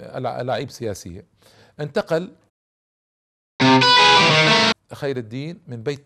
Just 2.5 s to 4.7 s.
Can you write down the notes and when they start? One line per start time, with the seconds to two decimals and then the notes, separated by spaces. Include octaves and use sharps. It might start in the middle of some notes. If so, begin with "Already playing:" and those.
3.61 C3
3.82 B4
3.98 G#4 B4
4.17 E3 G4
4.30 D#3
4.47 A3 A#4